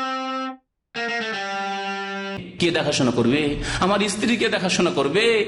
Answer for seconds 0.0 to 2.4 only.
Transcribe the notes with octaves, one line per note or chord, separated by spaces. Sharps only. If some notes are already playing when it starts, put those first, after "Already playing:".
Already playing: C4
A#3
A#3
A3
G3